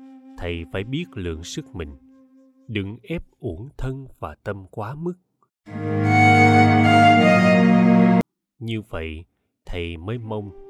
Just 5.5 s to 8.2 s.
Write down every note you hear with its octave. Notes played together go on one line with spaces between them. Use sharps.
G#2 D#3 A#3
F#5
F5
A#2 F#3 A#3 D#5